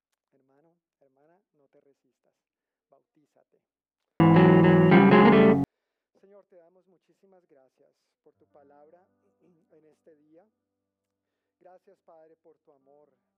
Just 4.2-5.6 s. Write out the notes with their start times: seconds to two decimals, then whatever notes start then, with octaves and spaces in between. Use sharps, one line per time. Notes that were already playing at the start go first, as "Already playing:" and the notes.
Already playing: G#2 E3
4.36 F#3
4.64 F#3
4.91 F#2 C#3 F3 G3
5.11 F#3 G#3
5.25 A#3
5.32 G3 A3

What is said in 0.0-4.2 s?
Hermano, hermana, no te resistas, bautízate.